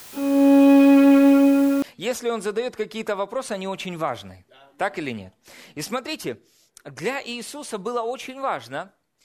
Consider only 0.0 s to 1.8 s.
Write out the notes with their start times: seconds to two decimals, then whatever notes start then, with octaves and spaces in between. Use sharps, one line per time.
0.19 C#4